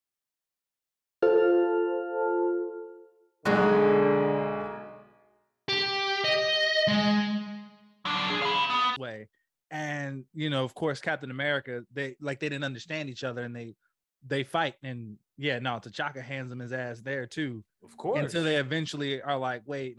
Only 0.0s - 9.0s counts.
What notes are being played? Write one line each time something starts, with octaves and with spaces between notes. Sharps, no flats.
F4 A4 C5 A5 F6
B1 D3 G#3 F#4 G#4 C#5
G4
D#5
G#3
F#3 D4
G#4
F5 B5
B3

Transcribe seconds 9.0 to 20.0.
way. And you know, of course, Captain America, they like they didn't understand each other and they they fight. And yeah, no, T'Chaka hands him his ass there too. Of course. Until they eventually are like, wait,